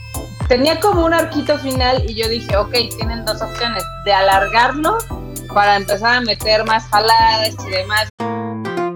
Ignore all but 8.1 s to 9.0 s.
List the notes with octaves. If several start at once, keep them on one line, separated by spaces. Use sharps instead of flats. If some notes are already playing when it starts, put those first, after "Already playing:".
A2 A#3
F3 G4
F4